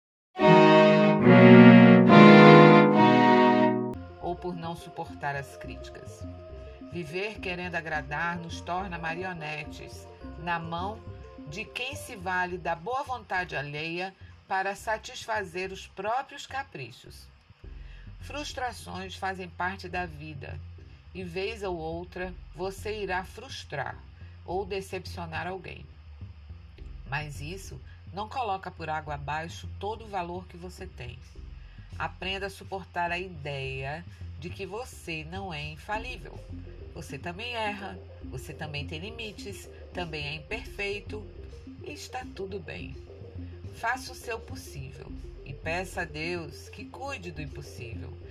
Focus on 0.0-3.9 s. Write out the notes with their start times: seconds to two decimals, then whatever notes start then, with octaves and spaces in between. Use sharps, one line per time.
0.39 D#3 G#3 D#4 F#4
1.23 B2 F#3 A#3
2.08 D#3 G#3 B3 D4 F4
2.93 B2 G#3 D#4 F#4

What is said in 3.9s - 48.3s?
ou por não suportar as críticas. Viver querendo agradar nos torna marionetes na mão de quem se vale da boa vontade alheia para satisfazer os próprios caprichos. Frustrações fazem parte da vida e, vez ou outra, você irá frustrar ou decepcionar alguém. Mas isso não coloca por água abaixo todo o valor que você tem. Aprenda a suportar a ideia de que você não é infalível. Você também erra, você também tem limites, também é imperfeito e está tudo bem. Faça o seu possível e peça a Deus que cuide do impossível.